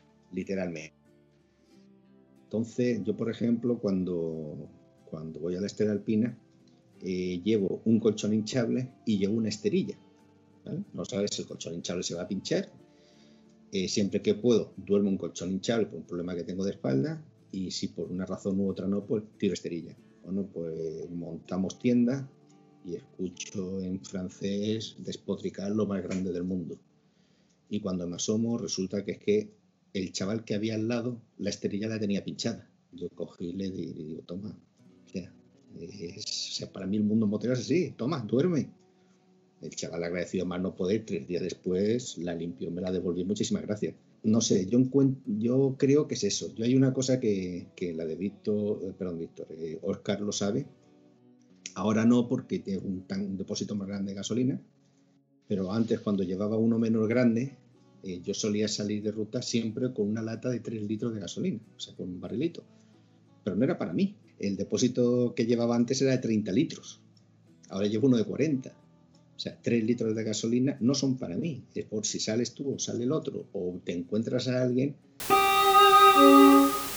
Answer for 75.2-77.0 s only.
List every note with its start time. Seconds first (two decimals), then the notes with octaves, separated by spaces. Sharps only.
75.31 G4 D#6
76.17 C#4